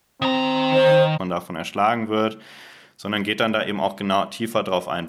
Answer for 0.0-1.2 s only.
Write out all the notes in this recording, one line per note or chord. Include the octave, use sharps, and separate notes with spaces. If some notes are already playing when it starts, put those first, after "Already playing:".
D#3 C4 A#5
C5